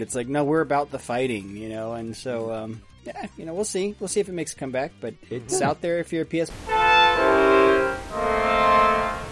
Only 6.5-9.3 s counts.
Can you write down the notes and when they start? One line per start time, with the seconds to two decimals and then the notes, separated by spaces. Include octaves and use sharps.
6.69 F4 A4 B4 A5
7.16 C#4 E4 G4 A#4 C5
8.12 A3 A#3 C4 A4 D#5 C6